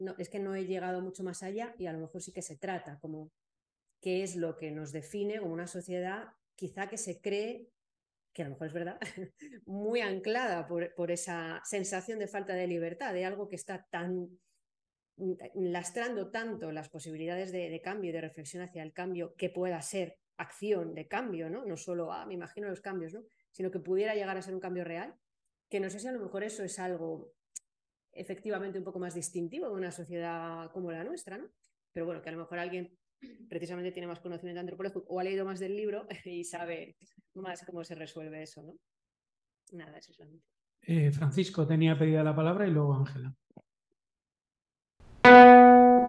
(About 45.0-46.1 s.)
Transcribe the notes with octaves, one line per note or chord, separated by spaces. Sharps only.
B3